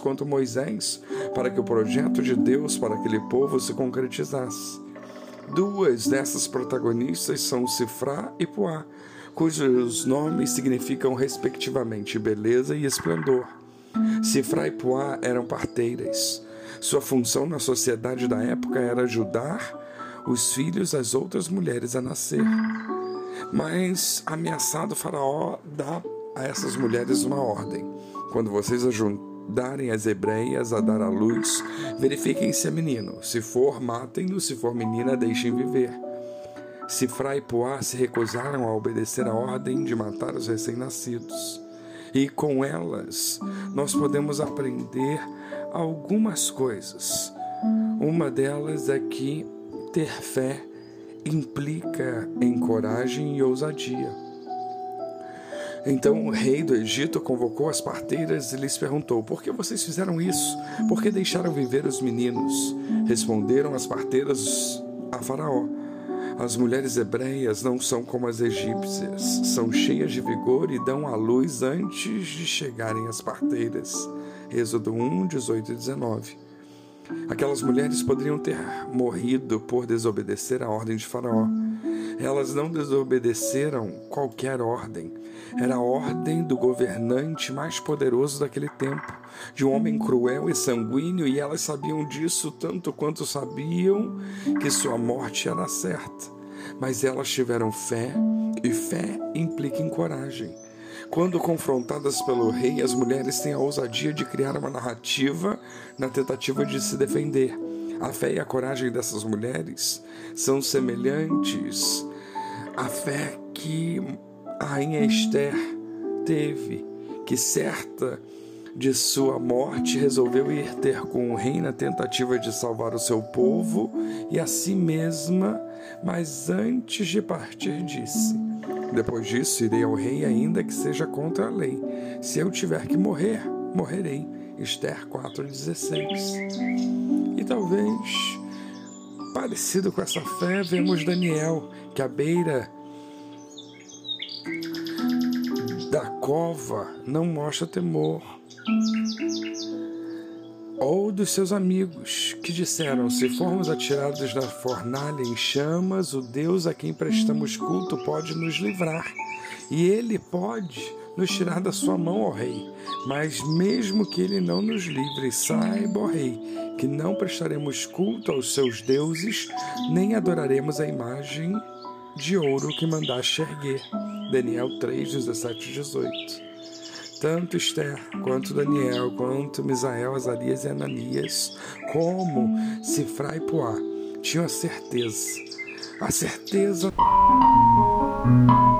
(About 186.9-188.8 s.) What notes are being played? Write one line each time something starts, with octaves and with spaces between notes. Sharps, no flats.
A#5
G3 B5
C4
A#5
A#2
G#3
C#4
B2
G#3 B5